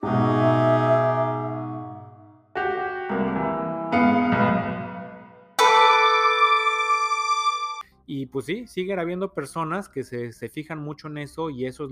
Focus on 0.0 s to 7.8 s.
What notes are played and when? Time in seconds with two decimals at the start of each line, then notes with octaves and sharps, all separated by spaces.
0.03 G#2 B2 D#4 G#4 E5 D6
2.55 F#4 G4
3.09 C2 A#3
3.36 E3
3.92 G#2 B3 F5 C#7
4.32 B1 B4
5.59 A4 B4 D6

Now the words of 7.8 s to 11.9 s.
Y pues sí, siguen habiendo personas que se, fijan mucho en eso y eso es